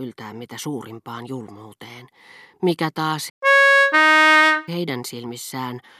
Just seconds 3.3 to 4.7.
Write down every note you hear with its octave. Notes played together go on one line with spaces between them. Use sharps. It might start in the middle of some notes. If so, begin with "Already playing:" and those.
C#5
D#4